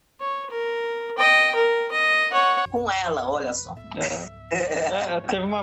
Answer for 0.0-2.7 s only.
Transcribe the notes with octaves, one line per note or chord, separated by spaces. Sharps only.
C#5
A#4
D#5 G5
A#4
D#5
C#5 F#5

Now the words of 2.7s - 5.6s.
com ela, olha só. É. é, teve uma